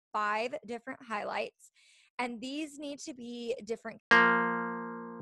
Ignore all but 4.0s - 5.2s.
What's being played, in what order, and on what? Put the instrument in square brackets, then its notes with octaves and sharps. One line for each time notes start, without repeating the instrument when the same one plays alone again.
[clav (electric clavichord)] F3 A#3